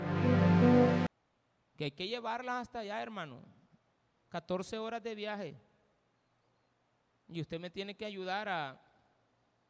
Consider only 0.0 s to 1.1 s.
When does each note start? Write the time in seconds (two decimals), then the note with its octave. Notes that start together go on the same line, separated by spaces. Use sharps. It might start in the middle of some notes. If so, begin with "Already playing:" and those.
Already playing: G2 D3 F3
0.22 B3
0.61 B3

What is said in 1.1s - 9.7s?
Que hay que llevarlas hasta allá, hermano. 14 horas de viaje y usted me tiene que ayudar a,